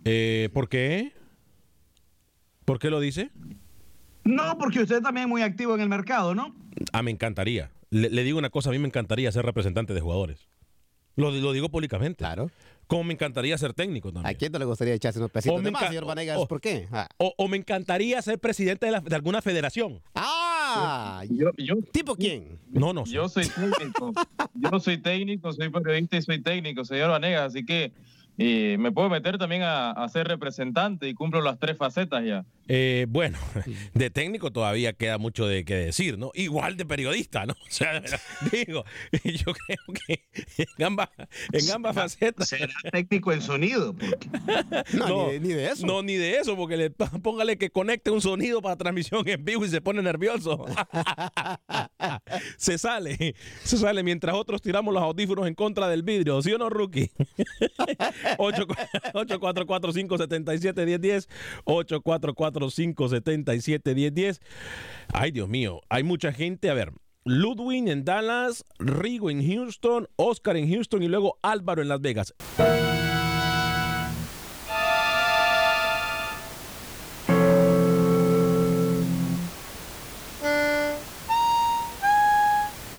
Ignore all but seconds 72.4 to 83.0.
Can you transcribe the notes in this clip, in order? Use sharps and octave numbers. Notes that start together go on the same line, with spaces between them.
D#2 A#2 E3 E4 A#4 E5 F#5 E6
E5 F5 A5 D6 D#6 F6
C3 E3 F3 A4 C#5
D4
A#5
G#5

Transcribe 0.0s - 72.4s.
Eh, ¿Por qué? ¿Por qué lo dice? No, porque usted también es muy activo en el mercado, ¿no? Ah, me encantaría. Le, digo una cosa, a mí me encantaría ser representante de jugadores. Lo, lo digo públicamente. Claro. Como me encantaría ser técnico también. ¿A quién no le gustaría echarse unos pesitos de más, señor Vanegas? ¿Por qué? Ah. O, me encantaría ser presidente de, alguna federación. ¡Ah! ¿Tipo quién? No, no. Yo soy técnico. yo soy técnico, soy periodista y soy técnico, señor Vanegas. Así que y me puedo meter también a, ser representante y cumplo las tres facetas ya. Eh, bueno, de técnico todavía queda mucho de qué decir, ¿no? Igual de periodista, ¿no? O sea, digo, yo creo que en ambas, en ambas facetas. Será técnico en sonido. No, ni, de, eso. No, ni de eso, porque le, póngale que conecte un sonido para transmisión en vivo y se pone nervioso. se sale, se sale mientras otros tiramos los audífonos en contra del vidrio, ¿sí o no, Rookie? 844-577-1010. 844-577-1010. Ay, Dios mío, hay mucha gente. A ver, Ludwig en Dallas, Rigo en Houston, Oscar en Houston y luego Álvaro en Las Vegas.